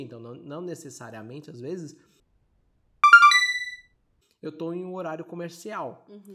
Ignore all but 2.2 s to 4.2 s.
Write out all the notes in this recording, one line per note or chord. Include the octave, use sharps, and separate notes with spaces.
D6
F6
D6
B6